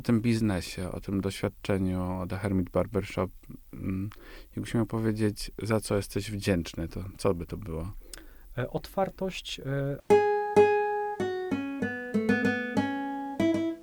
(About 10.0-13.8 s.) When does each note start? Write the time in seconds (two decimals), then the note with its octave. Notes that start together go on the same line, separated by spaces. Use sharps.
10.10 G#4
10.56 G#4
11.20 F#4
11.51 C#4
11.82 B3
12.14 A3
12.29 B3
12.45 B3
12.77 C#4
13.40 E4
13.54 E4